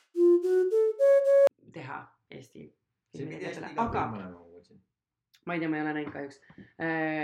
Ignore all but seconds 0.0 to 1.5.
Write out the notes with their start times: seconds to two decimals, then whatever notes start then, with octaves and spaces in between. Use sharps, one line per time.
0.16 F4
0.43 F#4
0.71 A4
0.99 C#5
1.25 C#5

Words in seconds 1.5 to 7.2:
teha Eesti see pidi hästi aga film olema, ma kuulsin. ma ei tea, ma ei ole näinud kahjuks.